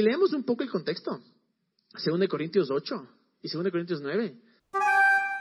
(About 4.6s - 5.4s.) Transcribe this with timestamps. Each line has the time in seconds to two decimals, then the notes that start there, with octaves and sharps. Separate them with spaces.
4.74 G4
4.81 G#5
4.87 G5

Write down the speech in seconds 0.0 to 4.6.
leemos un poco el contexto, 2 Corintios 8 y 2 Corintios 9,